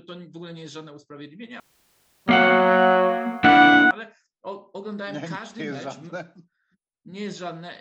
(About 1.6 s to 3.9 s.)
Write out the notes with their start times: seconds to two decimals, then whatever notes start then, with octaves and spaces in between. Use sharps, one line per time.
2.29 F#3 A#3 F5 F#5
3.44 A#3 D4 E4 F#5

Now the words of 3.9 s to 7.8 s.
ale oglądałem nie, każdy nie mecz. Żadne. Nie jest żadne.